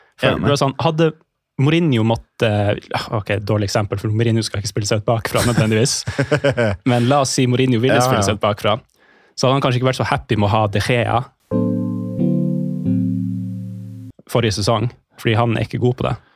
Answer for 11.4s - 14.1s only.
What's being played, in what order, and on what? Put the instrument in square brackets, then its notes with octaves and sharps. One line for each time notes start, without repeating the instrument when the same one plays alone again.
[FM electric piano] A2 F#3 B3 D4 A4 C5
D3 F#3 B3 E4
A2 F#3 C4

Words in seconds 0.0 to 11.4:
For, Enig. sånn, hadde Mourinho måtte Ok, dårlig eksempel, for Mourinho skal ikke spille seg ut bakfra nødvendigvis. Men la oss si Mourinho ville Ja, ja. spille seg ut bakfra. Så hadde han kanskje ikke vært så happy med å ha De Gea